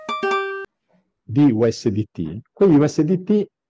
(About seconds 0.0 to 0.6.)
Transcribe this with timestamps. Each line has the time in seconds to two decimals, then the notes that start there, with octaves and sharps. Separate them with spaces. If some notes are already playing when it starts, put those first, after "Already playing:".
Already playing: D#5
0.09 D6
0.23 G4
0.31 D6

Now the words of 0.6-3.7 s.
di USDT, quegli USDT